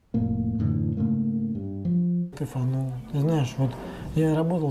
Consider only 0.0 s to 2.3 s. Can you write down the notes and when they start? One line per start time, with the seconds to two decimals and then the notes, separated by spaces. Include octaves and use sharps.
0.14 F1 A2 A#3
0.59 F#2 A2 D3 E3
0.97 G#2 C#3 A3 A#3
1.55 G2
1.85 F3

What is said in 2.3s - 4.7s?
кайфанул. Ты знаешь, вот я работал